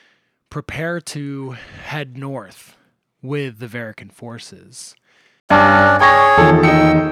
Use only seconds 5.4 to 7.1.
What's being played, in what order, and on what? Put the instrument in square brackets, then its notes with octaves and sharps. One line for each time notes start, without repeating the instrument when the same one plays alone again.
[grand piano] G2 [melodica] C#4 D4 D5
[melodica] G#4 C#5 [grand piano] G5 C#6 A#6
[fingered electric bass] E2 D#3 [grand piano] F3 A4
[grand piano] D#4 C#7 [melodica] G5 E6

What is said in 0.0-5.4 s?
prepare to head north with the Verican forces.